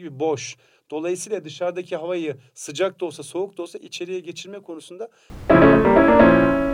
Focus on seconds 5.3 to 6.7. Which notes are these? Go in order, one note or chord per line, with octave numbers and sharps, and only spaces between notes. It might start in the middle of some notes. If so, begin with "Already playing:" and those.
C#3 F3 C#4 E4
A3 C#4
A3
G3 A#3
C#4 E4
A#3 D4
A#2 F3 C#4 E4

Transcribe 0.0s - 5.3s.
gibi boş. Dolayısıyla dışarıdaki havayı sıcak da olsa soğuk da olsa içeriye geçirme konusunda